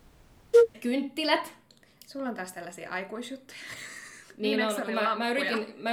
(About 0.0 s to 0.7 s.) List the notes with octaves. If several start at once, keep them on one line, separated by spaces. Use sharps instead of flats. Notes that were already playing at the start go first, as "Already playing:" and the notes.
A#4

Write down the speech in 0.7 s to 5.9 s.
kynttilät. Sulla on taas tällaisia aikuisjuttuja. Niin Viimeksi on, mä, mä, yritin, mä